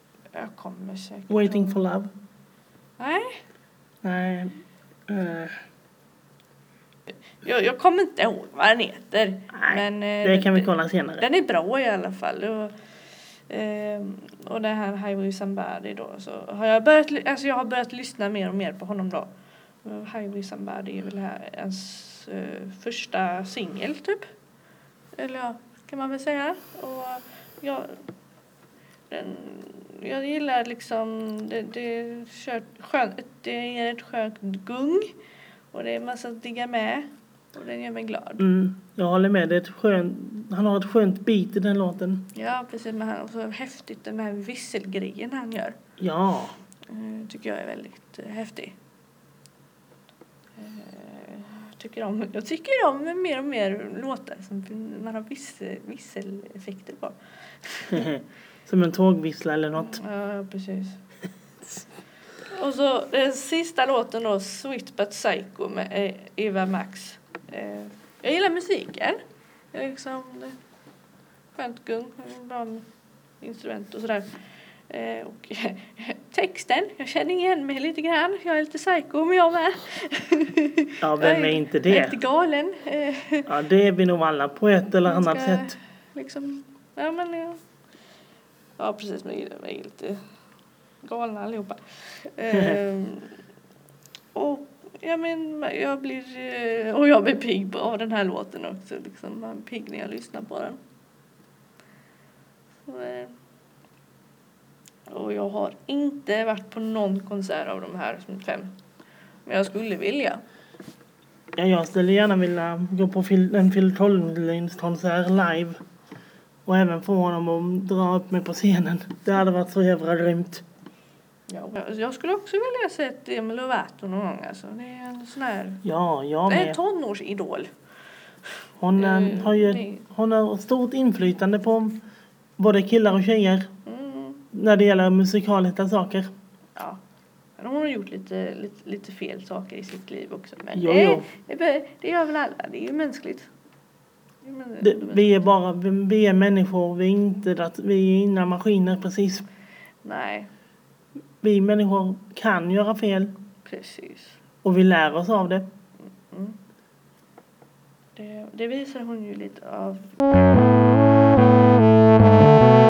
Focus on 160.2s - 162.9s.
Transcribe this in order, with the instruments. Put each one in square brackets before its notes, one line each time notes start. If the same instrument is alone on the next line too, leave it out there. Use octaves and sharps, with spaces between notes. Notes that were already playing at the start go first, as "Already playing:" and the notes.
Already playing: [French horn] C#4
[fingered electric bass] F#2
[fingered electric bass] A2 [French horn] B3
[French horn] C#4
[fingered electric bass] A2 [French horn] B3
[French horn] A3
[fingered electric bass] G#2 [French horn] A3
[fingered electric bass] D3
B2